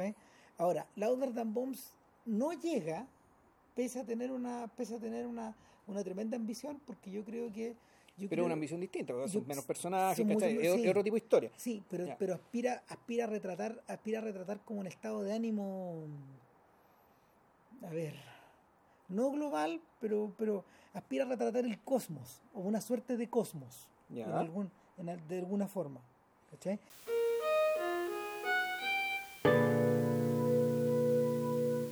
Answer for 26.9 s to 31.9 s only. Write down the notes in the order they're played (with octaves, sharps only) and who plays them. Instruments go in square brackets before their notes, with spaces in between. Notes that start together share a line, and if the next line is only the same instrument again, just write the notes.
[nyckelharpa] A#4
D#5
F4
G#4
F#5
G5
[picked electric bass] A#2 D3 [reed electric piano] G#4 D5 A6 [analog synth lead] B4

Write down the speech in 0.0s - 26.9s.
Ahora, Louder Than Bombs no llega, pese a tener una, pese a tener una, una tremenda ambición, porque yo creo que... Yo Pero creo- una ambición distinta, porque son menos personajes, son mucho- es, sí. otro tipo de historia. Sí, pero, Ya. pero aspira, aspira a retratar, aspira a retratar como un estado de ánimo. A ver. no global, pero, pero aspira a retratar el cosmos, o una suerte de cosmos, Ya. en algún, en al- de alguna forma. ¿cachai?